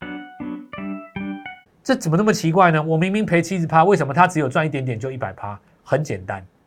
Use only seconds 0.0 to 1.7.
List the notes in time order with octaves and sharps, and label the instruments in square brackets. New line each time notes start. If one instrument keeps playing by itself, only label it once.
[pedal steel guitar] F#3 B3 D4 F#5
F#3 B3 D4
D5
G3 D4 E5
G3 D4 G5
F#5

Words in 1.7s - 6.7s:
这怎么那么奇怪呢？我明明赔七十趴，为什么它只有赚一点点就一百趴？很简单，